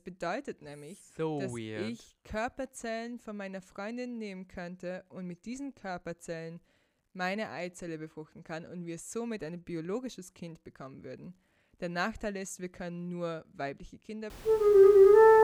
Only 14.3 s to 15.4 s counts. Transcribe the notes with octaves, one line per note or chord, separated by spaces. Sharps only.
A4
G#4
G4
G#4
G4
G#4
A4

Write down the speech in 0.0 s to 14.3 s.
bedeutet nämlich, so dass weird. ich Körperzellen von meiner Freundin nehmen könnte und mit diesen Körperzellen meine Eizelle befruchten kann und wir somit ein biologisches Kind bekommen würden. Der Nachteil ist, wir können nur weibliche Kinder